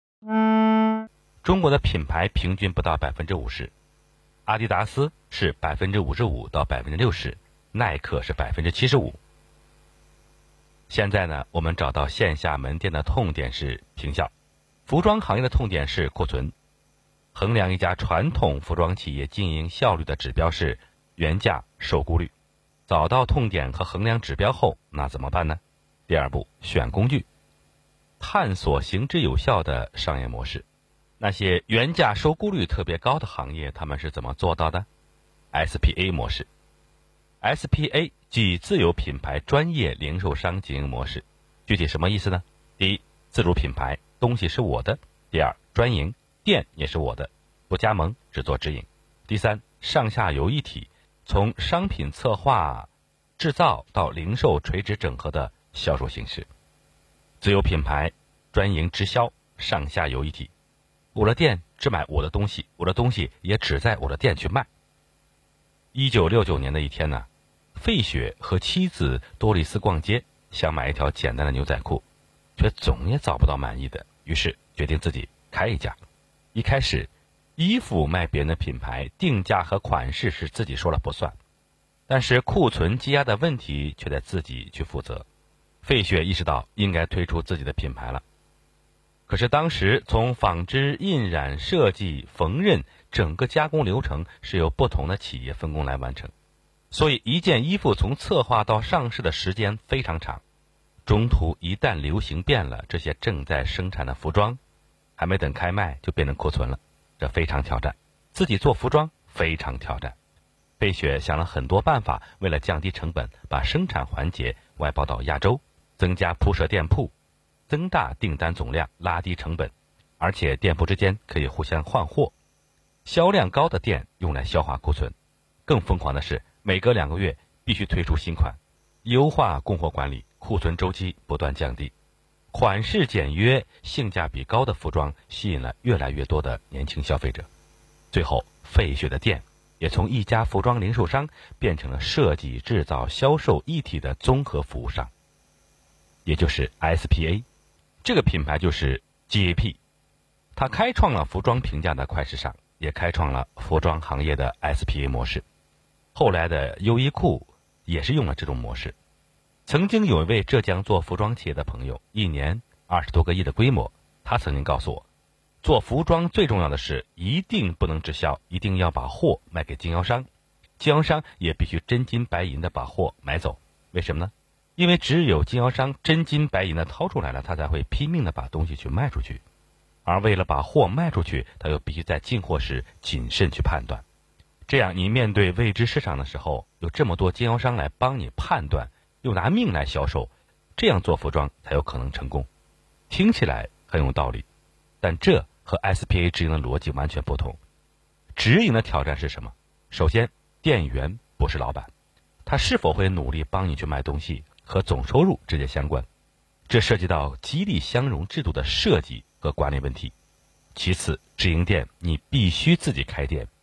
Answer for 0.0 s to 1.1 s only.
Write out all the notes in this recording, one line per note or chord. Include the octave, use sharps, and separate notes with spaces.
A3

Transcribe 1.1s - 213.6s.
中国的品牌平均不到百分之五十，阿迪达斯是百分之五十五到百分之六十，耐克是百分之七十五。现在呢，我们找到线下门店的痛点是平效，服装行业的痛点是库存。衡量一家传统服装企业经营效率的指标是原价售估率。找到痛点和衡量指标后，那怎么办呢？第二步，选工具，探索行之有效的商业模式。那些原价收估率特别高的行业，他们是怎么做到的？SPA 模式，SPA 即自有品牌专业零售商经营模式。具体什么意思呢？第一，自主品牌，东西是我的；第二，专营店也是我的，不加盟，只做直营；第三，上下游一体。从商品策划、制造到零售垂直整合的销售形式，自有品牌、专营直销、上下游一体。我的店只买我的东西，我的东西也只在我的店去卖。一九六九年的一天呢，费雪和妻子多丽丝逛街，想买一条简单的牛仔裤，却总也找不到满意的，于是决定自己开一家。一开始，衣服卖别人的品牌，定价和款式是自己说了不算，但是库存积压的问题却得自己去负责。费雪意识到应该推出自己的品牌了。可是当时从纺织、印染、设计、缝纫整个加工流程是由不同的企业分工来完成，所以一件衣服从策划到上市的时间非常长。中途一旦流行变了，这些正在生产的服装还没等开卖就变成库存了，这非常挑战。自己做服装非常挑战。费雪想了很多办法，为了降低成本，把生产环节外包到亚洲，增加铺设店铺。增大订单总量，拉低成本，而且店铺之间可以互相换货。销量高的店用来消化库存，更疯狂的是，每隔两个月必须推出新款，优化供货管理，库存周期不断降低，款式简约、性价比高的服装吸引了越来越多的年轻消费者。最后，费雪的店也从一家服装零售商变成了设计、制造、销售一体的综合服务商，也就是 SPA。这个品牌就是 GAP，它开创了服装评价的快时尚，也开创了服装行业的 SPA 模式。后来的优衣库也是用了这种模式。曾经有一位浙江做服装企业的朋友，一年二十多个亿的规模，他曾经告诉我，做服装最重要的是一定不能直销，一定要把货卖给经销商，经销商也必须真金白银的把货买走。为什么呢？因为只有经销商真金白银的掏出来了，他才会拼命的把东西去卖出去。而为了把货卖出去，他又必须在进货时谨慎去判断。这样，你面对未知市场的时候，有这么多经销商来帮你判断，又拿命来销售，这样做服装才有可能成功。听起来很有道理，但这和 SPA 直营的逻辑完全不同。直营的挑战是什么？首先，店员不是老板，他是否会努力帮你去卖东西？和总收入直接相关，这涉及到激励相容制度的设计和管理问题。其次，直营店你必须自己开店，